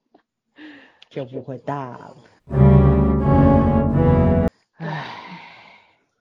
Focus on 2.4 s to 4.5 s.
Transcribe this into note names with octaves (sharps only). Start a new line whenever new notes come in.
D2 C#3 G3
F#1 E2 D3 A3 C#4
F#1 E2 C#3 E3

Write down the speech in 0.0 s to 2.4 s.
这误会大了。